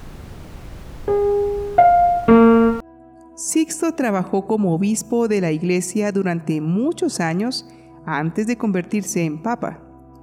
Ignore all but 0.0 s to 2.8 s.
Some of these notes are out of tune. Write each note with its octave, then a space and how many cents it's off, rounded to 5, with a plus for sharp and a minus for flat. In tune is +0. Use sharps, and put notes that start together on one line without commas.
G#4 -35
F5 +5
A#3 -30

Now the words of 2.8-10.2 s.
Sixto trabajó como obispo de la iglesia durante muchos años antes de convertirse en papa